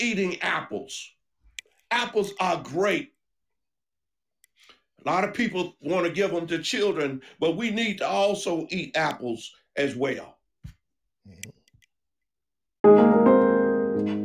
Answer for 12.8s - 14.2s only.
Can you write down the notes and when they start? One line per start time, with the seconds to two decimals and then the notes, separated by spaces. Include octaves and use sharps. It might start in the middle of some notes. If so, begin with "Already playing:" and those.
12.84 D#2 D#3 G#3 G#4
12.98 A#3 A#4
13.12 A#3 A#4
13.26 C4 C5
13.95 G#2 G#3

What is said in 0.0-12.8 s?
eating apples. Apples are great. A lot of people want to give them to children, but we need to also eat apples as well. Mhm.